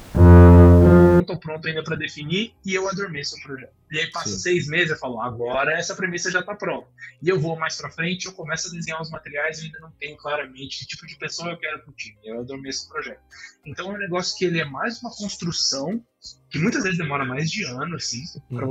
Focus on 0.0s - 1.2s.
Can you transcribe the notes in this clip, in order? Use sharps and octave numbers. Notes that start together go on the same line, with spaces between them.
F2
F3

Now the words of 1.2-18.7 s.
estou pronto ainda para definir e eu adormeço o projeto. E aí passa Sim. seis meses e falo, agora essa premissa já está pronta. E eu vou mais para frente, eu começo a desenhar os materiais e ainda não tenho claramente que tipo de pessoa eu quero pro time. Eu adormeço o projeto. Então é um negócio que ele é mais uma construção que muitas vezes demora mais de ano, assim, para uhum.